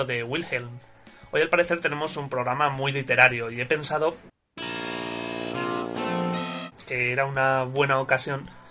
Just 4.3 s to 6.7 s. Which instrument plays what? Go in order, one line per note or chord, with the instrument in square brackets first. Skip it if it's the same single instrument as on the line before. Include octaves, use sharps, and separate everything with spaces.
[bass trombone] A#1 [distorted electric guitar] E4 A#4
[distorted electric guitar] C3 [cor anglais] F4
[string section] F3 B3 C4 [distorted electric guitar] A3 [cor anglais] A4
[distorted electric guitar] D#5 E5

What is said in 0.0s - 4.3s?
de Wilhelm. Hoy al parecer tenemos un programa muy literario y he pensado